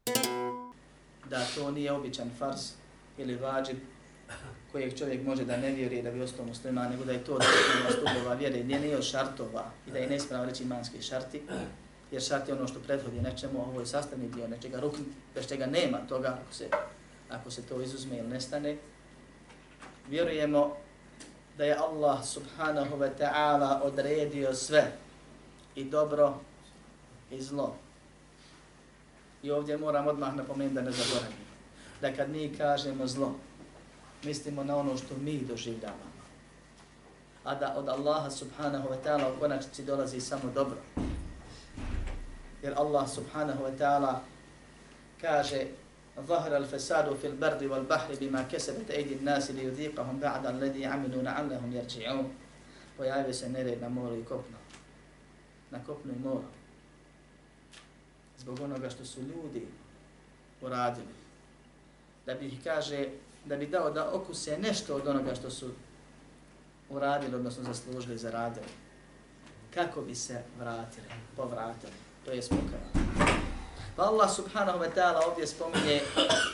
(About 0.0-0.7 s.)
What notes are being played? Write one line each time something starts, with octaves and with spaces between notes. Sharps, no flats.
B3
C4
B2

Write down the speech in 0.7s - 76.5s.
da to nije običan fars ili vađib kojeg čovjek može da ne vjeruje da bi ostao muslima, nego da je to od stupova vjere, gdje nije od šartova i da je neispravno reći imanski šarti, jer šart je ono što prethodi nečemu, ovo je sastavni dio nečega, ruk, bez čega nema toga ako se, ako se to izuzme ili nestane. Vjerujemo da je Allah subhanahu wa ta'ala odredio sve i dobro i zlo. I ovdje moram odmah napomenuti da ne zaboravimo. Da kad mi kažemo zlo, mislimo na ono što mi doživljavamo. A da od Allaha subhanahu wa ta'ala u konačnici dolazi samo dobro. Jer Allah subhanahu wa ta'ala kaže ظهر الفساد في البر والبحر بما كسبت أيدي الناس ليذيقهم بعد الذي عملوا لعلهم يرجعون pojavio se nered na moru i kopno. Na kopnu i moru. Zbog onoga što su ljudi uradili. Da bi ih, kaže, da bi dao da okuse nešto od onoga što su uradili, odnosno zaslužili, zaradili. Kako bi se vratili, povratili. To je spokojno. Pa Allah subhanahu wa ta'ala ovdje spominje